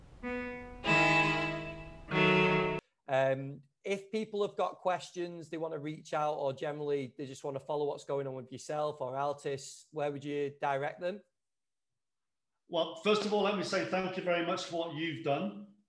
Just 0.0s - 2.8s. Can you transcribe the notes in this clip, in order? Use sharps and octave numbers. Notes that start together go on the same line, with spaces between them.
B3
D#3 G#3 E4
D#3 F#3 A3